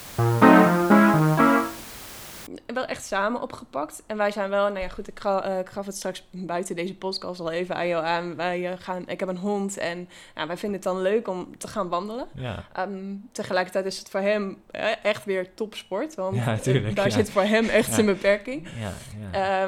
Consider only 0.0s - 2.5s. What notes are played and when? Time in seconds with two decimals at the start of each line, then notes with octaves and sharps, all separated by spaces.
0.19 A#2
0.42 F#3 A3 C4 D#4
0.66 F3
0.90 G#3 C#4 E4
1.14 D#3
1.37 A#3 C#4 E4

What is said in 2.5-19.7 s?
wel echt samen opgepakt. En wij zijn wel, nou ja, goed, ik, eh, ik gaf het straks buiten deze podcast al even aan jou aan. Wij eh, gaan, ik heb een hond en nou, wij vinden het dan leuk om te gaan wandelen. ja. Ehm, tegelijkertijd is het voor hem echt weer topsport. Want Ja, tuurlijk, daar ja. zit voor hem echt zijn beperking. Ja, ja.